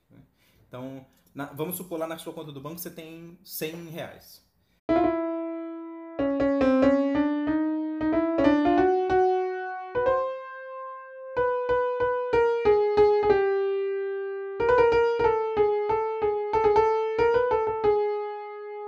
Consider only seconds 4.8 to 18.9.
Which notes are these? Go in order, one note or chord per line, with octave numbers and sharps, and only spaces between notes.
E4
F4
E4
C#4
C#4
C4
C#4
D4
D#4
D#4
E4
C#4
D4
F4
F#4
F#4
B4
C5
B4
B4
B4
A#4
G#4
G#4
G#4
G4
A#4
B4
A#4
A#4
A#4
A4
G#4
A4
G#4
A4
G#4
A4
A#4
B4
A4
A4
G#4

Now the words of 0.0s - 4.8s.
Né? Então na, vamos supor lá na sua conta do banco você tem 100 reais.